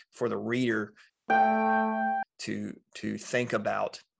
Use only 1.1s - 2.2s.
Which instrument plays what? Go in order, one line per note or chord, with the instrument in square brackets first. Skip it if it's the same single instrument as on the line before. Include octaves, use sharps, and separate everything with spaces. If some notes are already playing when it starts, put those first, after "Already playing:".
[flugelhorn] A3 [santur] G5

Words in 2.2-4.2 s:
to to think about